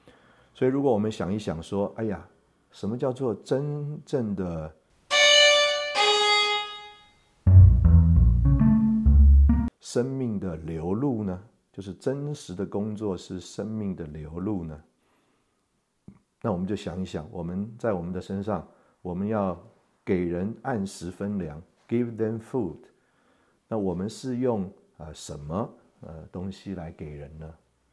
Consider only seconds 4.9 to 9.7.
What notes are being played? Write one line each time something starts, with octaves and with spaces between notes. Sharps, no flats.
D5 F#5
G#4
F#2
A#1
E2
A#1
C#3
A3
C#2
A#3